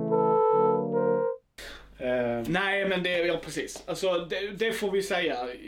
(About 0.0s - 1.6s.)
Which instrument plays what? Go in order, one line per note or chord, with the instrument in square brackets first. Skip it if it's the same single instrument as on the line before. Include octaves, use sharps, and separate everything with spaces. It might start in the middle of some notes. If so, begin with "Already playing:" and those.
Already playing: [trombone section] C#3 E3 A3
A4 B4
D3 F#3 A#3
A#4 C5